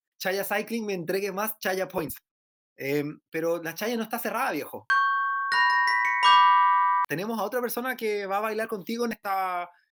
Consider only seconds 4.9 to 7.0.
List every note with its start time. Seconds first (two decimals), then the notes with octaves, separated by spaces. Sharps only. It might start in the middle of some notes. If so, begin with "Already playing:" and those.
Already playing: C#6 G6
5.52 B5 F#6 A#6
5.70 A#6
5.87 B6
6.05 C#7
6.23 B5 D6 G6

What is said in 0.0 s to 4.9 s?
Chaya Cycling me entregue más Chaya Points. Em, pero la Chaya no está cerrada, viejo.